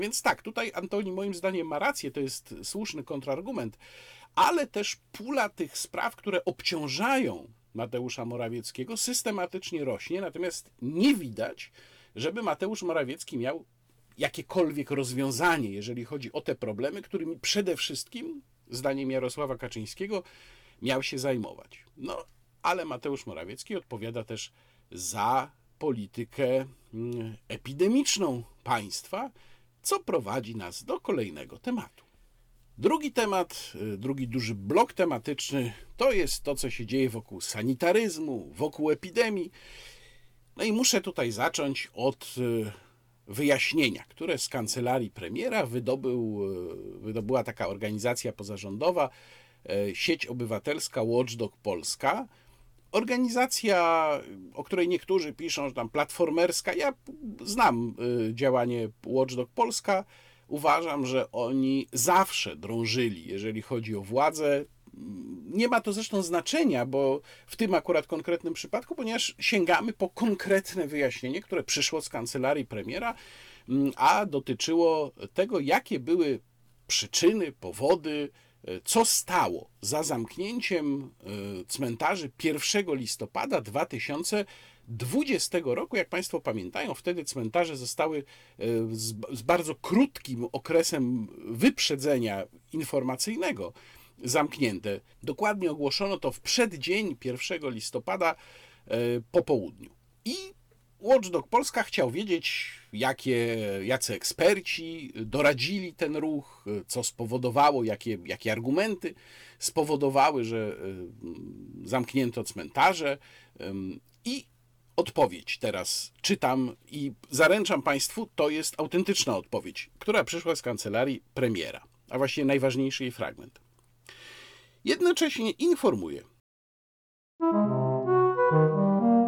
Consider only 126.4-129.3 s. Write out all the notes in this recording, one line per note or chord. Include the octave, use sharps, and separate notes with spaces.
E4
G#3
C3
F#4
B4
D#3
G3
A#3